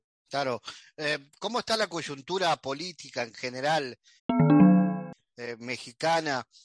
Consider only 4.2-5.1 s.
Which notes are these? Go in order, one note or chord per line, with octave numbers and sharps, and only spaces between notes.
B3
D#3
D4
F#3